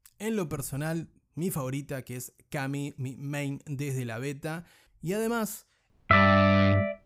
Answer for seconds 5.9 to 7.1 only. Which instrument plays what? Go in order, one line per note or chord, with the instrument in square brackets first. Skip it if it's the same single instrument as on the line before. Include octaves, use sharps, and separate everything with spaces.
[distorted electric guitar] G2 [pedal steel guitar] D5 E5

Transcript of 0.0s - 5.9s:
En lo personal, mi favorita que es Kami, mi main desde la beta. Y además,